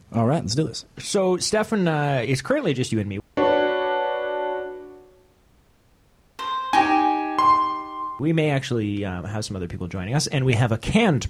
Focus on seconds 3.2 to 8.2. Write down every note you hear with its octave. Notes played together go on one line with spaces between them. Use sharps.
D4 F#4 B4 C#5
C5
D#4 G4 G#5
C6